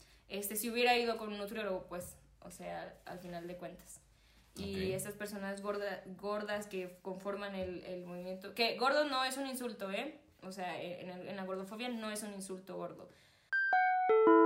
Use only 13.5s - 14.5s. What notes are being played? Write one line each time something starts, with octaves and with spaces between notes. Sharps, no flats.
G6
F#5
A4
E4